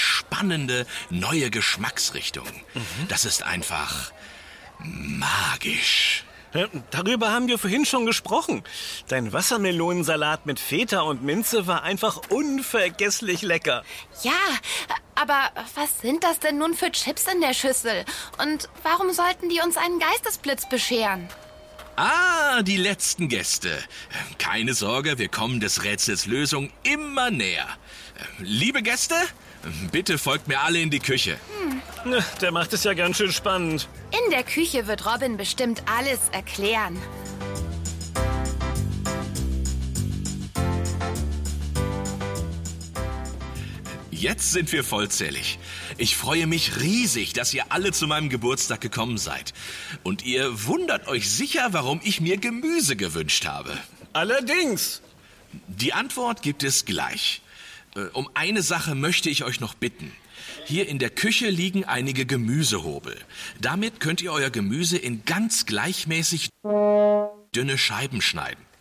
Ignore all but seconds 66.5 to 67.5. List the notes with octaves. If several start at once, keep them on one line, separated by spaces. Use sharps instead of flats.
G#3